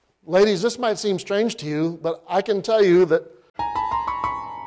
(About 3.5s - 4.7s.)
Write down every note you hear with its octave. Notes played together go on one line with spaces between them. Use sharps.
G#5 A#5
A5 B5
A#5 C6
B5 C#6
B5 C#6